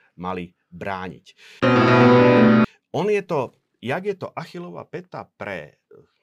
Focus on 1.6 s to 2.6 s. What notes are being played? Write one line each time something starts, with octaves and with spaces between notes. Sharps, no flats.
B2 C4
A2
E4
B2
C3 B3
D4
A3